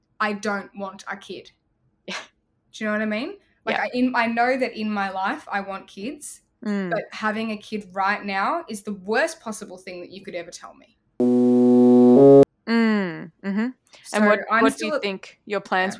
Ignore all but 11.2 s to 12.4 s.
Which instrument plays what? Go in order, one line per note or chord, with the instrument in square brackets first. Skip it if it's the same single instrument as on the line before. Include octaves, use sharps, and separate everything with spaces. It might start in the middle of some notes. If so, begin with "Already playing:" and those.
Already playing: [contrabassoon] B2
C#3